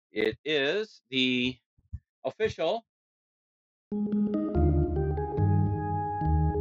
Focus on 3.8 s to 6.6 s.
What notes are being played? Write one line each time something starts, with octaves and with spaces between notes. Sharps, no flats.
G#3
G#3
D#4
D#2 D3 F4
G4
G#4
G2 D#3 G#4
D#2 D#3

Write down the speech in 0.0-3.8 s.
it is the official.